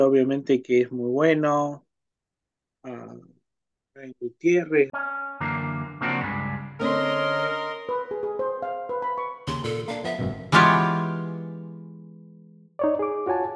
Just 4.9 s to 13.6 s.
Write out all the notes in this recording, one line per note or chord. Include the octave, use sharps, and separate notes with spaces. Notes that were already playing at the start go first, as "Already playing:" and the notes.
C#4
F#2 D3 E3 A#3
C#3 F3 A#3 C4 D4 F#4
C#2 G2 G3 G#3
D3 C4 C#4 A#4 D#5 C6
B4
G#4
G#4
C5
F5
B4
B5
C#6
D#2 C#3 C6
A#2 A4
A#3 D4 F5
F3 B3 E5
G#1 F#2 B2
E3 G#3 B3 F4 G4 C#5
D#4 C#5 D5
G#4 D6
F4 F#4 C#5 G#5 A5